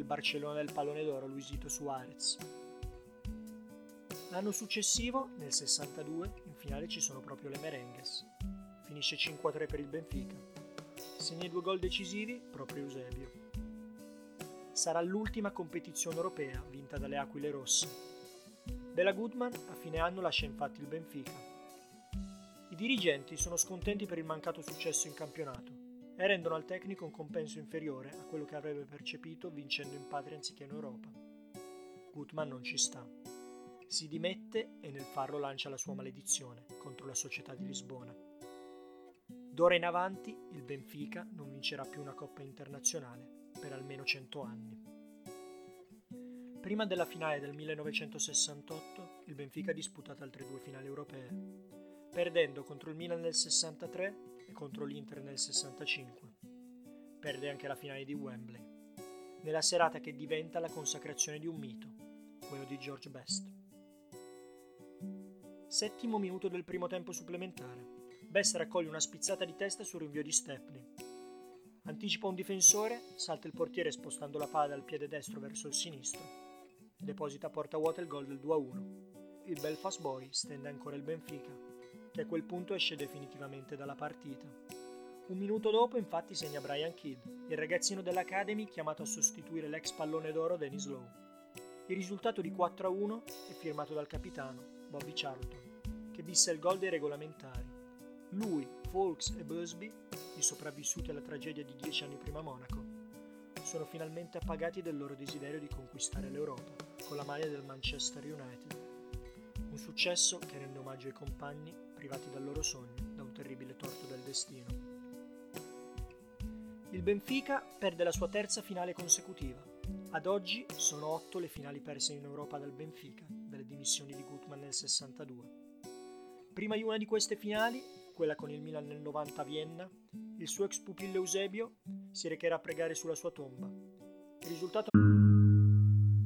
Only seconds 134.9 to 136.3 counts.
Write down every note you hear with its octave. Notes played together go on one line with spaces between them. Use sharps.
G#2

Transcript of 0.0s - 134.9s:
il Barcellona del pallone d'oro Luisito Suarez. L'anno successivo, nel 62, in finale ci sono proprio le Merengues. Finisce 5-3 per il Benfica. Segna i due gol decisivi proprio Eusebio. Sarà l'ultima competizione europea vinta dalle Aquile Rosse. Bella Goodman a fine anno lascia infatti il Benfica. I dirigenti sono scontenti per il mancato successo in campionato e rendono al tecnico un compenso inferiore a quello che avrebbe percepito vincendo in patria anziché in Europa. Gutmann non ci sta. Si dimette e nel farlo lancia la sua maledizione contro la società di Lisbona. D'ora in avanti il Benfica non vincerà più una Coppa internazionale per almeno 100 anni. Prima della finale del 1968 il Benfica ha disputato altre due finali europee, perdendo contro il Milan nel 63 e contro l'Inter nel 65. Perde anche la finale di Wembley, nella serata che diventa la consacrazione di un mito, quello di George Best. Settimo minuto del primo tempo supplementare. Best raccoglie una spizzata di testa sul rinvio di Stepney. Anticipa un difensore, salta il portiere spostando la palla dal piede destro verso il sinistro. Deposita a porta vuota il gol del 2-1. Il Belfast Boy stende ancora il Benfica che a quel punto esce definitivamente dalla partita. Un minuto dopo infatti segna Brian Kidd, il ragazzino dell'Academy chiamato a sostituire l'ex pallone d'oro Dennis Lowe. Il risultato di 4-1 è firmato dal capitano, Bobby Charlton, che visse il gol dei regolamentari. Lui, Folks e Busby, i sopravvissuti alla tragedia di dieci anni prima a Monaco, sono finalmente appagati del loro desiderio di conquistare l'Europa con la maglia del Manchester United. Un successo che rende omaggio ai compagni privati dal loro sogno da un terribile torto del destino. Il Benfica perde la sua terza finale consecutiva. Ad oggi sono otto le finali perse in Europa dal Benfica, dalle dimissioni di Gutmann nel 62. Prima di una di queste finali, quella con il Milan nel 90 a Vienna, il suo ex pupillo Eusebio si recherà a pregare sulla sua tomba. Il risultato